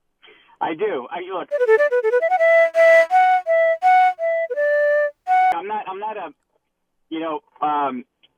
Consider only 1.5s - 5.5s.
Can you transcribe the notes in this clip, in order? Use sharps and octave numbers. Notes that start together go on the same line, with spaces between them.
D5
B4
A4
D5
B4
A4
B4
E5
F#5
E5
E5
F#5
E5
F#5
E5
B4
D5
F#5